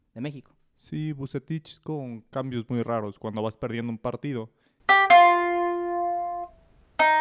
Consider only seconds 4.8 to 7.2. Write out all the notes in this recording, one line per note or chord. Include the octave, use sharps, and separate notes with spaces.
G4
F4
D#4